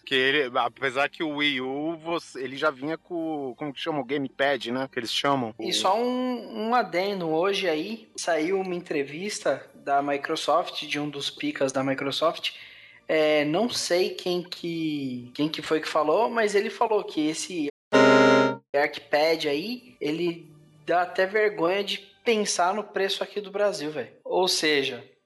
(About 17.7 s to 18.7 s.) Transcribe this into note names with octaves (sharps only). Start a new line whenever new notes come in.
C3 G#3 C#4 A#4